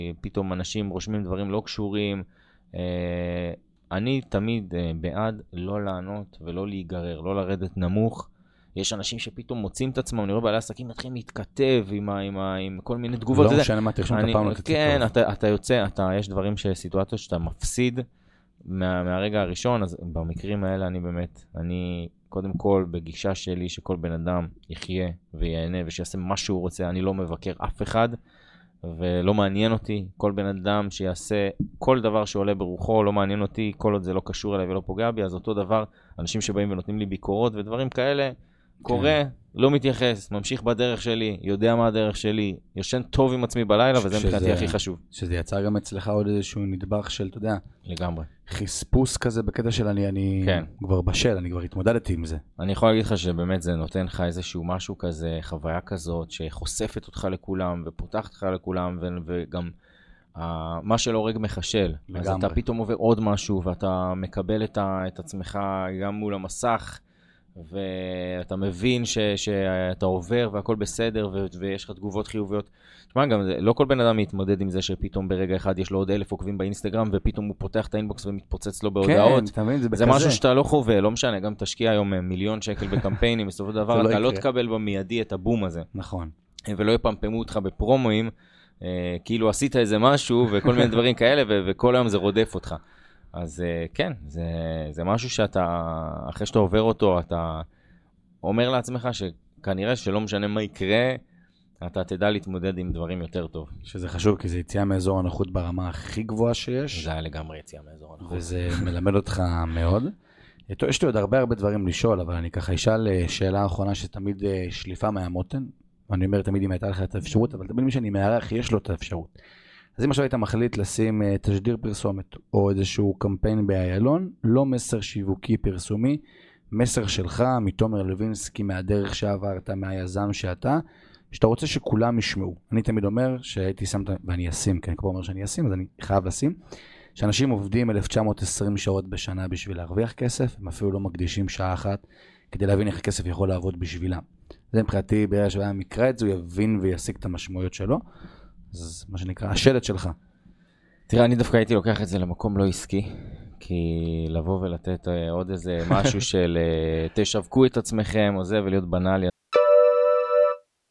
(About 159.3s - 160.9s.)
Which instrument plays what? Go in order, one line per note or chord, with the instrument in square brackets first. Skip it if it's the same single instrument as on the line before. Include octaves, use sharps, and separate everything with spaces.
[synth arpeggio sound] B4 D5 E6